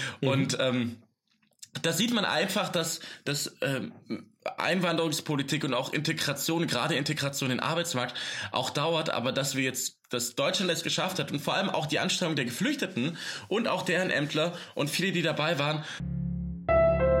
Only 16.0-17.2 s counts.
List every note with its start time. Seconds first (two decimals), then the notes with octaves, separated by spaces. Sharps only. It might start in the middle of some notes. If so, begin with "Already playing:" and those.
Already playing: C#2 C#3 F3
16.69 C#2 C#3 F3 E5
16.99 C5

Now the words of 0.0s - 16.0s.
Mhm. Und ähm, da sieht man einfach, dass, dass ähm, Einwanderungspolitik und auch Integration, gerade Integration in den Arbeitsmarkt, auch dauert, aber dass wir jetzt, dass Deutschland es geschafft hat und vor allem auch die Anstrengung der Geflüchteten und auch deren Ämtler und viele, die dabei waren,